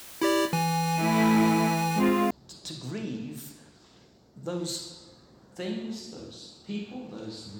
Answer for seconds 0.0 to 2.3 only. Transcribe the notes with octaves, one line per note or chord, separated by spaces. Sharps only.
E4 G4 D5
E3 G#5
A3 E4
G#3 C4 F4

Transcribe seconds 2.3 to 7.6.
to, to grieve those things, those people, those